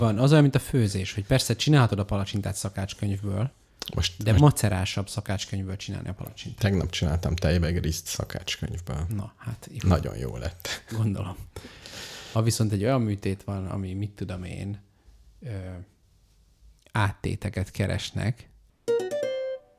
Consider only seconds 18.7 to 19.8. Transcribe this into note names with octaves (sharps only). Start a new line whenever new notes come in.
A#4
F#4
D5
C5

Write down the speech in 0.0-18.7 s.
van. Az olyan, mint a főzés, hogy persze csinálhatod a palacsintát szakácskönyvből, Most, de most macerásabb szakácskönyvből csinálni a palacsintát. tegnap csináltam tejbegriszt szakácskönyvből. Na, hát így Nagyon jó lett. gondolom. Ha viszont egy olyan műtét van, ami mit tudom én, ö, áttéteket keresnek,